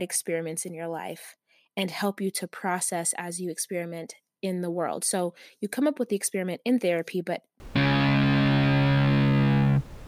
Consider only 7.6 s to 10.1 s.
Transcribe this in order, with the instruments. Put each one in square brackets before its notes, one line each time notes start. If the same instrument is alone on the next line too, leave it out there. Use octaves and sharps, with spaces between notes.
[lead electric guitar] C#3 G#3